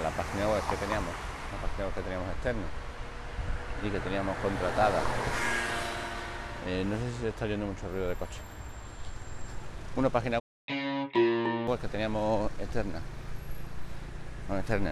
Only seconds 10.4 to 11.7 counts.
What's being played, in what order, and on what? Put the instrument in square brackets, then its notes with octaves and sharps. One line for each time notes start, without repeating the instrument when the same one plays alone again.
[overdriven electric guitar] C#3
[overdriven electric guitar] A#2 [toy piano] F4
[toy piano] E4